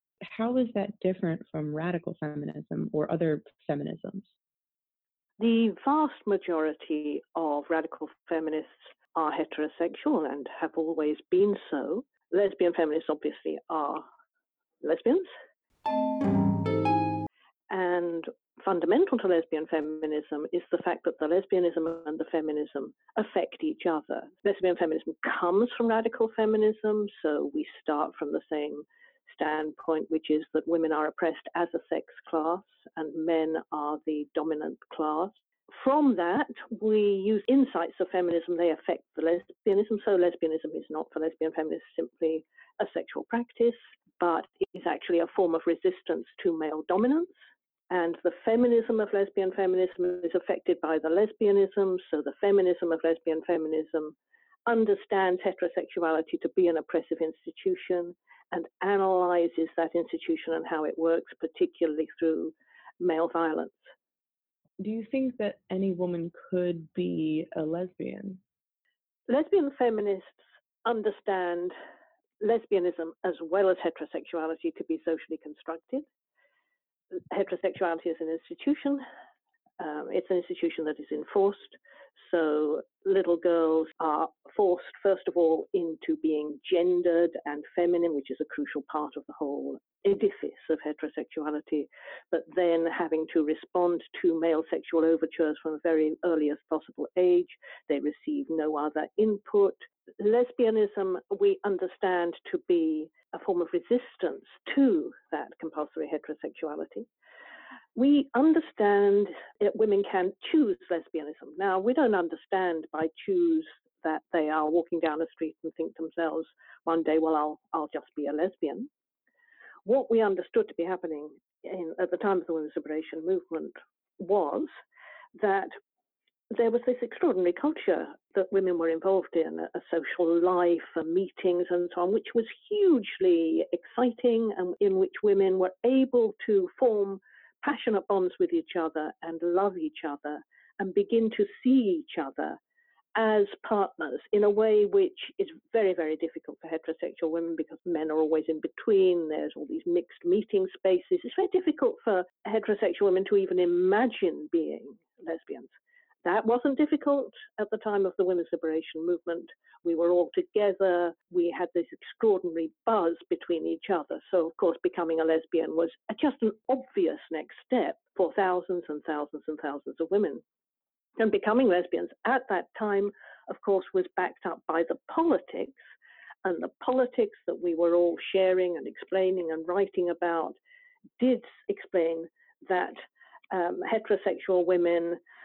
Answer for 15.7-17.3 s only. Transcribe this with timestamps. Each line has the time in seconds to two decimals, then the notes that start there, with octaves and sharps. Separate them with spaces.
15.86 A3 C4 D#5 A5
16.21 G#2 E3 G3 C#4
16.35 A#5
16.66 D#4 G4 A4 C5
16.85 E4 G#5